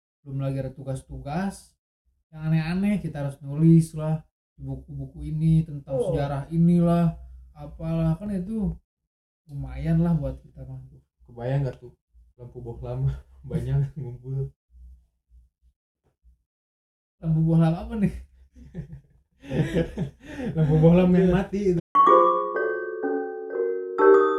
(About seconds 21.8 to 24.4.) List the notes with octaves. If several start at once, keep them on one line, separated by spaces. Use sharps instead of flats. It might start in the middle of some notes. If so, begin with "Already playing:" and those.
C#6
F4 G#4 C5 D6
F#4 A4 C#5
C#4 F#4 A4 C#5
F#4 A#4 C#5
D#4 G4 A#4 C#5 E6
D#6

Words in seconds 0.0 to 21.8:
belum lagi ada tugas-tugas. Yang aneh-aneh kita harus nulis lah di buku-buku ini tentang Oh. sejarah inilah apalah kan itu lumayan lah buat kita mah kebayang nggak tuh lampu bohlam banyak ngumpul lampu bohlam apa nih? Lampu bohlam yang mati itu.